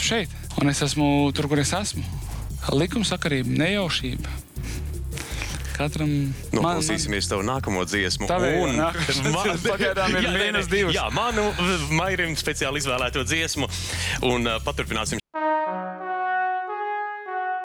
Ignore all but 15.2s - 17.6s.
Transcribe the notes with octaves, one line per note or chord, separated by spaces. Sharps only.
D#4
F#3
F#4
G#4
F#4